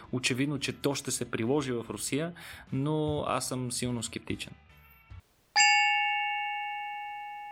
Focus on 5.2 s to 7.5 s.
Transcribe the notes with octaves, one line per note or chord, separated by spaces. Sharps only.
G#5 A6 C#7 E7 F7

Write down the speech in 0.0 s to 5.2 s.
очевидно, че то ще се приложи в Русия, но аз съм силно скептичен.